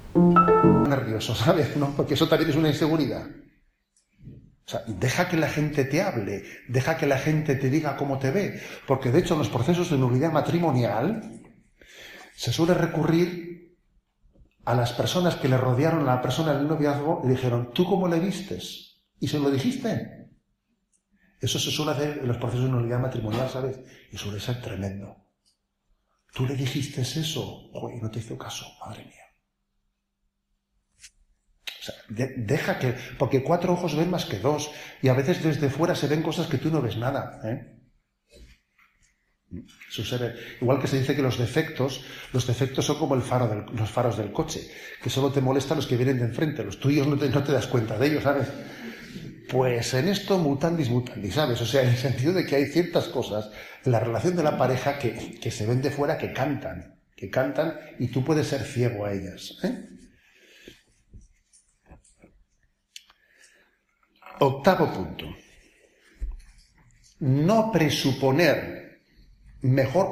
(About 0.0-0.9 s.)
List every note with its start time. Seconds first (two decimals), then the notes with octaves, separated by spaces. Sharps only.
0.15 F3
0.36 E6
0.48 A4
0.63 F#1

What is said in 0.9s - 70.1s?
nervioso, ¿sabes? ¿No? Porque eso también es una inseguridad. O sea, deja que la gente te hable, deja que la gente te diga cómo te ve, porque de hecho en los procesos de nulidad matrimonial se suele recurrir a las personas que le rodearon a la persona del noviazgo y dijeron, ¿tú cómo le vistes? Y se lo dijiste. Eso se suele hacer en los procesos de nulidad matrimonial, ¿sabes? Y suele ser tremendo. Tú le dijiste eso, y no te hizo caso, madre mía deja que, porque cuatro ojos ven más que dos, y a veces desde fuera se ven cosas que tú no ves nada. ¿eh? Igual que se dice que los defectos, los defectos son como el faro los faros del coche, que solo te molestan los que vienen de enfrente, los tuyos no te, das cuenta de ellos, ¿sabes? Pues en esto mutandis mutandis, ¿sabes? O sea, en el sentido de que hay ciertas cosas en la relación de la pareja que, que se ven de fuera que cantan, que cantan y tú puedes ser ciego a ellas. ¿eh? Octavo punto. No presuponer, mejor